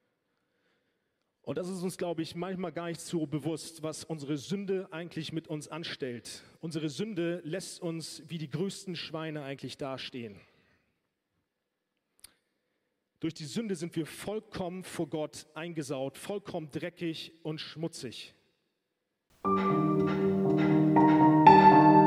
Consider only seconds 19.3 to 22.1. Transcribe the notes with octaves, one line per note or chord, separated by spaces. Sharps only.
G2 D6
D#3
G2
G2
D#3
D#3
D#3 A#5
D#3
G2 A5
D#3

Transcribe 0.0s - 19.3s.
Und das ist uns, glaube ich, manchmal gar nicht so bewusst, was unsere Sünde eigentlich mit uns anstellt. Unsere Sünde lässt uns wie die größten Schweine eigentlich dastehen. Durch die Sünde sind wir vollkommen vor Gott eingesaut, vollkommen dreckig und schmutzig.